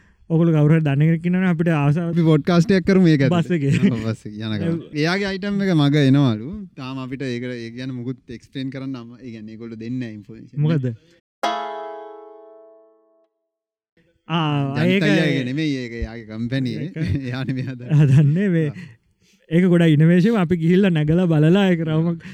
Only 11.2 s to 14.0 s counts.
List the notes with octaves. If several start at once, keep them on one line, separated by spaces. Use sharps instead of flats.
A3 E4 G#4 F5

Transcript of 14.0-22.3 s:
ඒක නෙමේ ඒක යාගේ කම්පැනිය යාන මේ හද හදන්නේ. වේ ඒක ගොඩ ඉනවේශම අපි ගිහිල්ල නැගල බලලා එක රවම